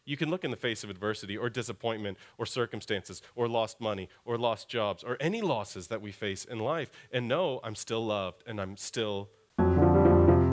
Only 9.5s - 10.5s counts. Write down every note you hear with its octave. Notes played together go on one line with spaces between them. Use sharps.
F2 F#3
D3
F3
G3
F3
F2
C3 F3